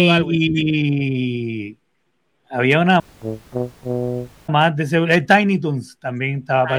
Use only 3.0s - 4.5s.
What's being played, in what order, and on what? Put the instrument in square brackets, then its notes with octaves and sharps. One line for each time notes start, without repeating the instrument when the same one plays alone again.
[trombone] A2
B2
B2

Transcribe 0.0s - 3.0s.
Darwin. y, había una